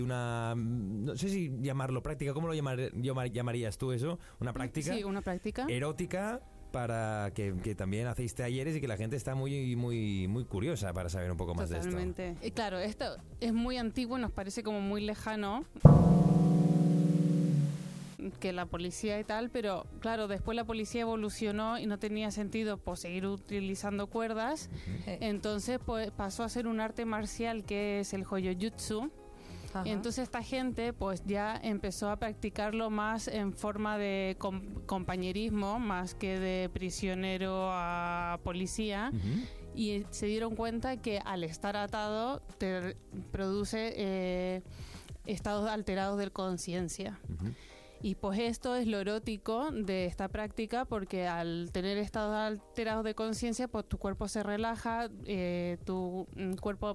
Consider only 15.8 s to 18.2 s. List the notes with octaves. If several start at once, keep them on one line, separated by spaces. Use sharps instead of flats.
D3 E3 F#3 A#3